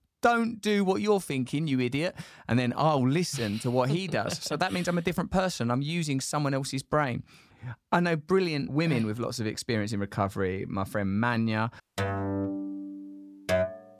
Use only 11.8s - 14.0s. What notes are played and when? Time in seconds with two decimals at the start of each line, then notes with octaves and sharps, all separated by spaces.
11.98 G2
13.49 F#2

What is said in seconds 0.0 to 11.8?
don't do what you're thinking, you idiot. And then I'll listen to what he does. so that means I'm a different person. I'm using someone else's brain. I know brilliant women with lots of experience in recovery. My friend Manya.